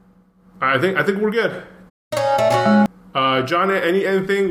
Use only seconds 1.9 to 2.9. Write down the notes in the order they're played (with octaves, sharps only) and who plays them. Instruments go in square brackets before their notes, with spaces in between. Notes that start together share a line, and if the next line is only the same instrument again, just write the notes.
[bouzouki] C#4 D#4
A3
C#4 F4 F#4
[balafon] G#3